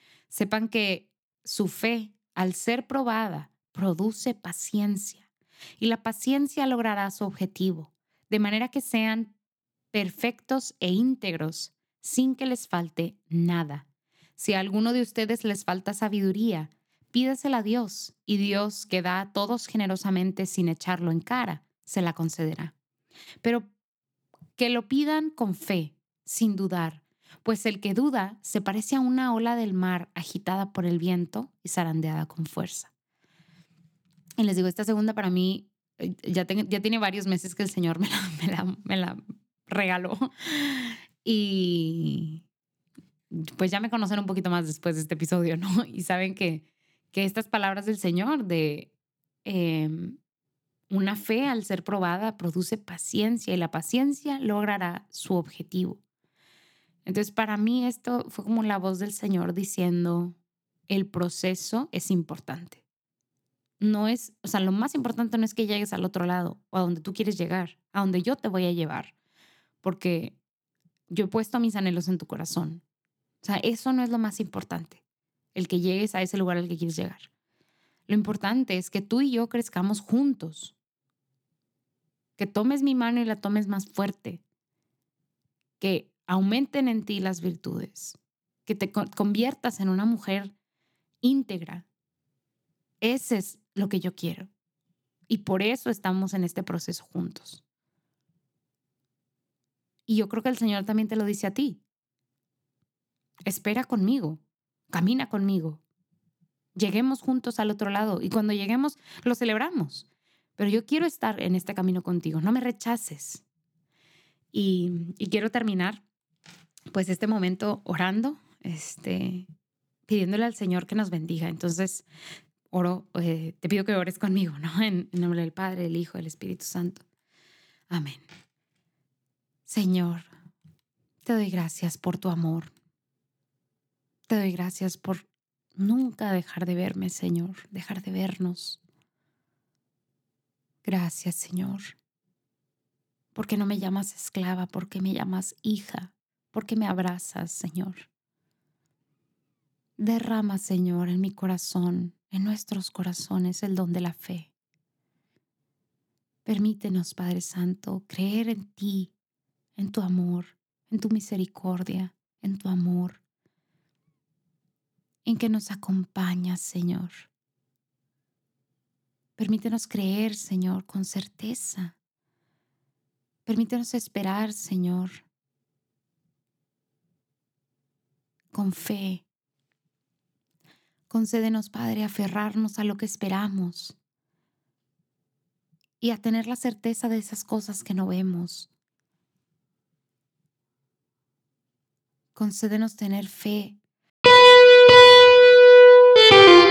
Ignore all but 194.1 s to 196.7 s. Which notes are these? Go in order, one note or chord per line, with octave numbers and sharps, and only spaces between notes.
B4
B4
A4
G4
F4